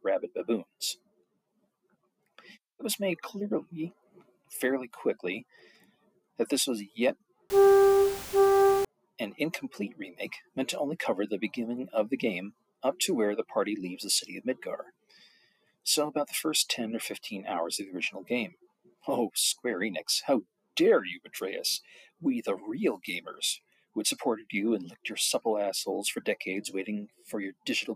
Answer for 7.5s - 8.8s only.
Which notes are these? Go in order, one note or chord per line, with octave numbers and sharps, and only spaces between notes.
G4
G4